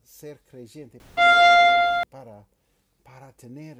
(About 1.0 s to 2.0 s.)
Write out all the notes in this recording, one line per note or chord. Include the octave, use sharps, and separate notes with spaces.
F5